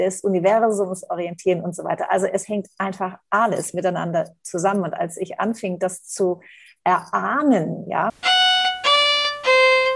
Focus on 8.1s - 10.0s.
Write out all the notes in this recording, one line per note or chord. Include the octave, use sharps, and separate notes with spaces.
F#5
D5
C5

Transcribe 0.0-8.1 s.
des Universums orientieren und so weiter. Also es hängt einfach alles miteinander zusammen. Und als ich anfing, das zu erahnen, ja,